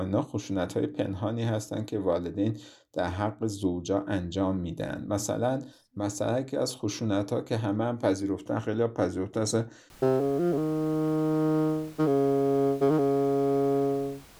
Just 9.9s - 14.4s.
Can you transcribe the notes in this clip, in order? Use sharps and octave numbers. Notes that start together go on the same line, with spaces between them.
C3
C#3
F3
C#3
D#3
D#3
C#3
C#3
D#3
C#3